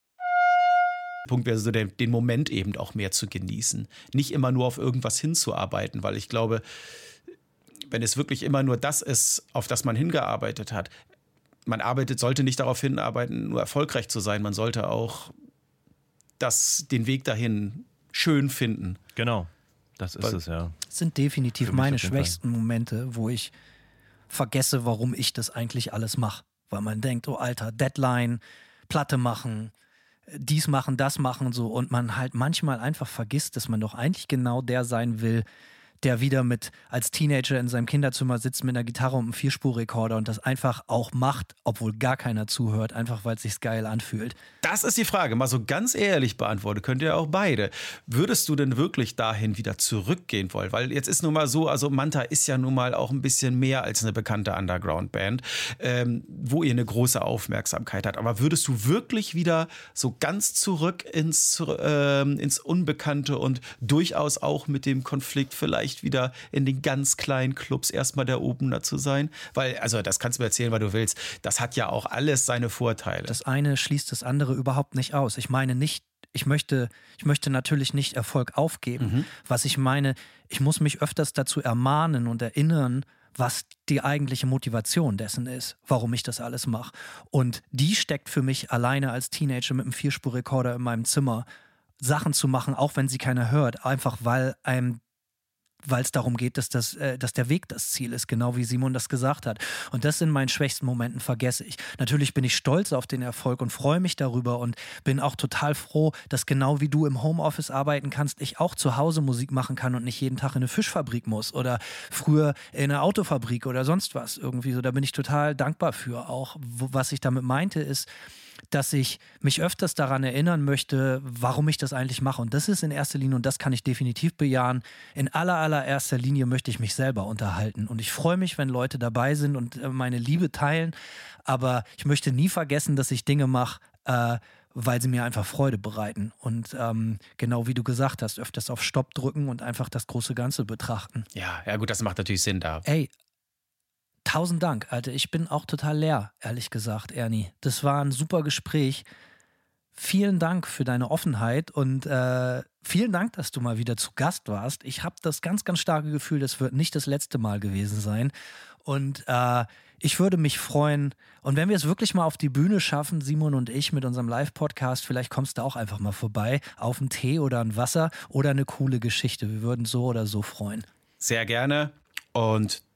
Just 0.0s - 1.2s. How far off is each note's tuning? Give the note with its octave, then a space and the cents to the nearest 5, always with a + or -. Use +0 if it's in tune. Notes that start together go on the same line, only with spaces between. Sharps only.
F5 +35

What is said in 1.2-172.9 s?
Punkt wäre so, der, den Moment eben auch mehr zu genießen. Nicht immer nur auf irgendwas hinzuarbeiten, weil ich glaube, wenn es wirklich immer nur das ist, auf das man hingearbeitet hat, man arbeitet, sollte nicht darauf hinarbeiten, nur erfolgreich zu sein. Man sollte auch das, den Weg dahin schön finden. Genau. Das ist Weil- es, ja. Das sind definitiv meine schwächsten Momente, wo ich vergesse, warum ich das eigentlich alles mache. Weil man denkt, oh Alter, Deadline, Platte machen, dies machen, das machen so und man halt manchmal einfach vergisst, dass man doch eigentlich genau der sein will, der wieder mit als Teenager in seinem Kinderzimmer sitzt mit einer Gitarre und einem Vierspurrekorder und das einfach auch macht, obwohl gar keiner zuhört, einfach weil es sich geil anfühlt. Das ist die Frage, mal so ganz ehrlich beantwortet, könnt ihr auch beide. Würdest du denn wirklich dahin wieder zurückgehen wollen? Weil jetzt ist nun mal so, also Manta ist ja nun mal auch ein bisschen mehr als eine bekannte Underground-Band, ähm, wo ihr eine große Aufmerksamkeit hat. Aber würdest du wirklich wieder so ganz zurück ins, ähm, ins Unbekannte und durchaus auch mit dem Konflikt vielleicht wieder in den ganz kleinen Clubs erstmal der Opener zu sein? Weil, also das kannst du mir erzählen, weil du willst. Das hat ja auch alles seine Vorteile. Das eine schließt das andere überhaupt nicht aus. Ich meine nicht, ich möchte, ich möchte natürlich nicht Erfolg aufgeben. Was ich meine, ich muss mich öfters dazu ermahnen und erinnern, was die eigentliche Motivation dessen ist, warum ich das alles mache. Und die steckt für mich alleine als Teenager mit einem Vierspurrekorder in meinem Zimmer, Sachen zu machen, auch wenn sie keiner hört, einfach weil einem weil es darum geht, dass, das, äh, dass der Weg das Ziel ist, genau wie Simon das gesagt hat. Und das in meinen schwächsten Momenten vergesse ich. Natürlich bin ich stolz auf den Erfolg und freue mich darüber und bin auch total froh, dass genau wie du im Homeoffice arbeiten kannst, ich auch zu Hause Musik machen kann und nicht jeden Tag in eine Fischfabrik muss oder früher in eine Autofabrik oder sonst was irgendwie so. Da bin ich total dankbar für auch. Was ich damit meinte ist, dass ich mich öfters daran erinnern möchte, warum ich das eigentlich mache. Und das ist in erster Linie, und das kann ich definitiv bejahen, in aller, allererster Linie möchte ich mich selber unterhalten. Und ich freue mich, wenn Leute dabei sind und äh, meine Liebe teilen. Aber ich möchte nie vergessen, dass ich Dinge mache, äh, weil sie mir einfach Freude bereiten. Und ähm, genau wie du gesagt hast, öfters auf Stopp drücken und einfach das große Ganze betrachten. Ja, ja gut, das macht natürlich Sinn da. Ey, tausend Dank, Alter. Ich bin auch total leer, ehrlich gesagt, Ernie. Das war ein super Gespräch. Vielen Dank für deine Offenheit und äh, vielen Dank, dass du mal wieder zu Gast warst. Ich habe das ganz, ganz starke Gefühl, das wird nicht das letzte Mal gewesen sein. Und äh, ich würde mich freuen, und wenn wir es wirklich mal auf die Bühne schaffen, Simon und ich mit unserem Live-Podcast, vielleicht kommst du auch einfach mal vorbei auf einen Tee oder ein Wasser oder eine coole Geschichte. Wir würden so oder so freuen. Sehr gerne. Und